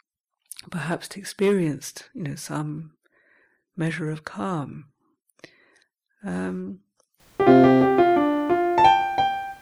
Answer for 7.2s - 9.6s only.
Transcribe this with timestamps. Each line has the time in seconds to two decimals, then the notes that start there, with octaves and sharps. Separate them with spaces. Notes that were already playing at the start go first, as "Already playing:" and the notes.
7.40 G4
7.47 C3 F4
7.64 G4
7.81 G4
7.98 F4
8.16 D4
8.50 F4
8.78 A5
8.84 G5
9.18 G5